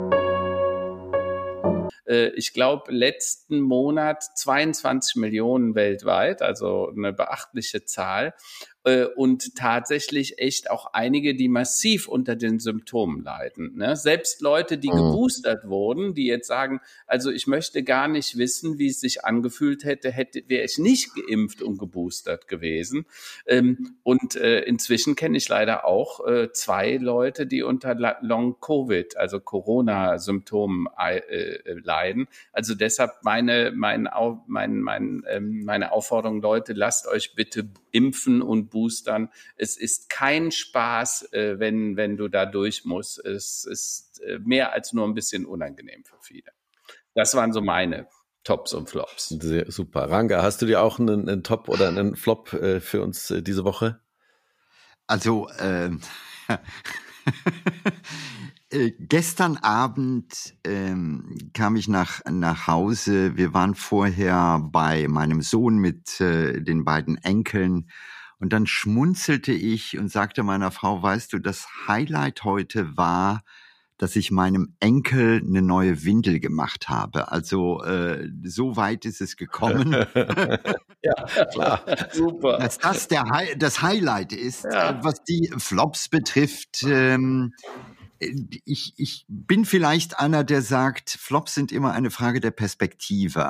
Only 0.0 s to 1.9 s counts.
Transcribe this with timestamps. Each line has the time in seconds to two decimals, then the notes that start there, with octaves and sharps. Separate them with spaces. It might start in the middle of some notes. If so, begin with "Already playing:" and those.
Already playing: F#2 B3
0.12 C#5
1.13 C#5
1.64 F#2 F3 G#3 D5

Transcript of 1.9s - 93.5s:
Äh, ich glaube, letzten Monat 22 Millionen weltweit, also eine beachtliche Zahl. Äh, und tatsächlich echt auch einige, die massiv unter den Symptomen leiden. Ne? Selbst Leute, die mhm. geboostert wurden, die jetzt sagen, also ich möchte gar nicht wissen, wie es sich angefühlt hätte, hätte wäre ich nicht geimpft und geboostert gewesen. Ähm, und äh, inzwischen kenne ich leider auch äh, zwei Leute, die unter Long Covid, also Corona-Symptomen äh, äh, leiden. Also deshalb meine, mein, mein, mein, ähm, meine Aufforderung, Leute, lasst euch bitte impfen und boostern. Es ist kein Spaß, äh, wenn, wenn du da durch musst. Es ist äh, mehr als nur ein bisschen unangenehm für viele. Das waren so meine Tops und Flops. Sehr, super. Ranga, hast du dir auch einen, einen Top oder einen Flop äh, für uns äh, diese Woche? Also, äh, Äh, gestern Abend ähm, kam ich nach, nach Hause. Wir waren vorher bei meinem Sohn mit äh, den beiden Enkeln. Und dann schmunzelte ich und sagte meiner Frau, weißt du, das Highlight heute war, dass ich meinem Enkel eine neue Windel gemacht habe. Also äh, so weit ist es gekommen. ja, klar. Super. Dass das der Hi das Highlight ist, ja. äh, was die Flops betrifft. Ähm, ich, ich bin vielleicht einer, der sagt, Flops sind immer eine Frage der Perspektive.